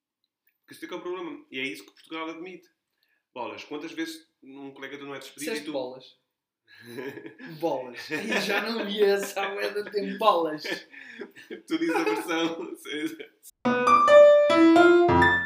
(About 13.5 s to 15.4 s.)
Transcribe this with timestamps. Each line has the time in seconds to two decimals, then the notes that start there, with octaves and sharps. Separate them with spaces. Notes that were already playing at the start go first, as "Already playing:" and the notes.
13.65 B3
13.87 D6
14.08 D5
14.50 E4
14.76 F4
15.08 F2
15.22 A6